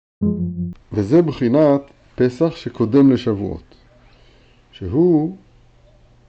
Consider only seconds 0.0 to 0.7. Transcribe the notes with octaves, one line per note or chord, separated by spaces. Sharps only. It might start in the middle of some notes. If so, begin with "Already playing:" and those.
F#2 F3 G#3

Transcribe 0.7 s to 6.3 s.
וזה בחינת פסח שקודם לשבועות, שהוא